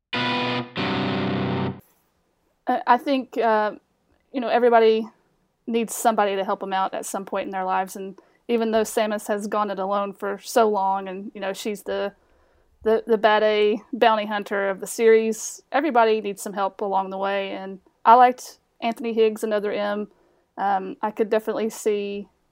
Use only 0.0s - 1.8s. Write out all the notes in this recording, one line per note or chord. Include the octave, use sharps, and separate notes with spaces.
B2 B3 C4 F4 B4
G2 C3 F#3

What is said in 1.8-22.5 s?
I I think uh, you know everybody needs somebody to help them out at some point in their lives, and even though Samus has gone it alone for so long, and you know she's the the the bad A bounty hunter of the series, everybody needs some help along the way, and I liked Anthony Higgs, another M. Um, I could definitely see